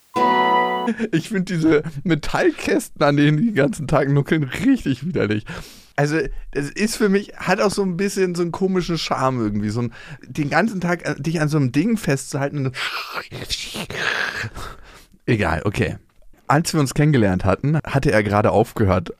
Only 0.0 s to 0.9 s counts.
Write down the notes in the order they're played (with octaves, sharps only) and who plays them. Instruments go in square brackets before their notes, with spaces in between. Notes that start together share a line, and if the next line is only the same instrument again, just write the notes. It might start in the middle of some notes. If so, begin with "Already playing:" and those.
[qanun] F#3 A3 B3 [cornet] B5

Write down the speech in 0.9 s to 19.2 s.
Ich finde diese Metallkästen, an denen die den ganzen Tag nuckeln, richtig widerlich. Also, das ist für mich, hat auch so ein bisschen so einen komischen Charme irgendwie. So ein, den ganzen Tag äh, dich an so einem Ding festzuhalten. und- Egal, okay. Als wir uns kennengelernt hatten, hatte er gerade aufgehört.